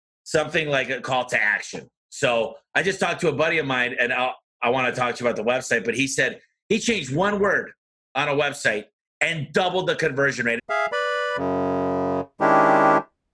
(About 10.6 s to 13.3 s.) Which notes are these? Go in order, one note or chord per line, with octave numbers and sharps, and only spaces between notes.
G#4 E5 F5
B4 D5 B5
F#2 C#3
D#3 G#3 C#4 D4 E4 G4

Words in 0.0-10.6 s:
something like a call to action. So I just talked to a buddy of mine, and I'll, I want to talk to you about the website, but he said he changed one word on a website and doubled the conversion rate.